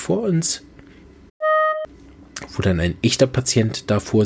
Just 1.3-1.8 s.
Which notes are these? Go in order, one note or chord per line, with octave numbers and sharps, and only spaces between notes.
D#5